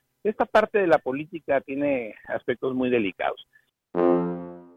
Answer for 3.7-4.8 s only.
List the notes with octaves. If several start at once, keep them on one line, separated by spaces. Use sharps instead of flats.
F2